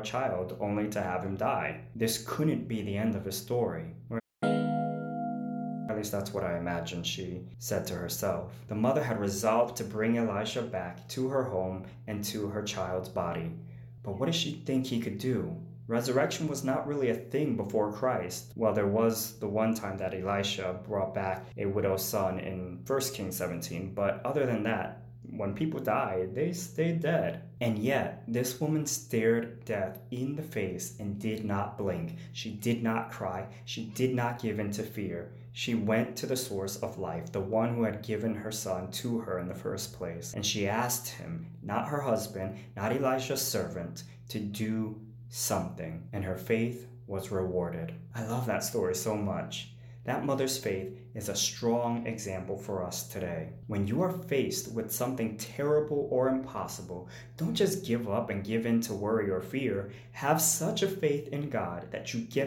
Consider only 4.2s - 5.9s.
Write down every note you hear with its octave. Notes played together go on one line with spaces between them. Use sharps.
D#3 G#3 B3 D#4 F5